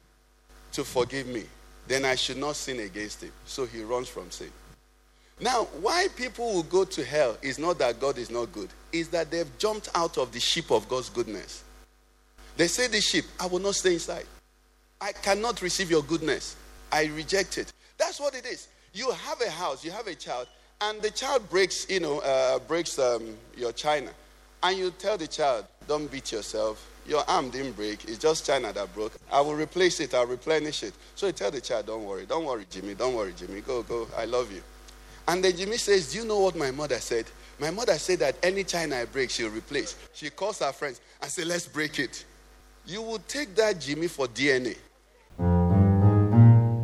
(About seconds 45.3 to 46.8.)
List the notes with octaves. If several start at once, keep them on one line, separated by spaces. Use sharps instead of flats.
F2
G2
G#2
A#2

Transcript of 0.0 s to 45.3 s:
to forgive me, then I should not sin against him. So he runs from sin. Now, why people will go to hell is not that God is not good, is that they've jumped out of the ship of God's goodness. They say, The ship, I will not stay inside. I cannot receive your goodness. I reject it. That's what it is. You have a house, you have a child, and the child breaks, you know, uh, breaks um, your china, and you tell the child, "Don't beat yourself. Your arm didn't break. It's just china that broke. I will replace it. I'll replenish it." So you tell the child, "Don't worry. Don't worry, Jimmy. Don't worry, Jimmy. Go, go. I love you." And then Jimmy says, "Do you know what my mother said?" My mother said that any china I break, she'll replace. She calls her friends and say, "Let's break it." You will take that Jimmy for DNA.